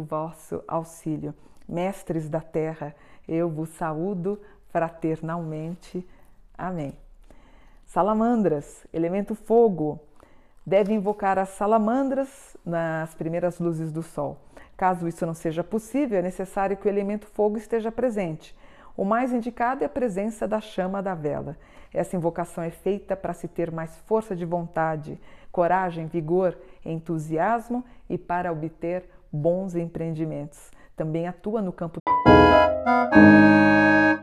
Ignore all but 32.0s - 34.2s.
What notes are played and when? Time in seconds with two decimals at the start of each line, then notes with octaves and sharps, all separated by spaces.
32.07 B5
32.26 B1 E2 F5 G#5 B5
32.49 C4 D#5 E5
32.86 B3 F5
33.12 G#1 D4 D#4 C#5 G#5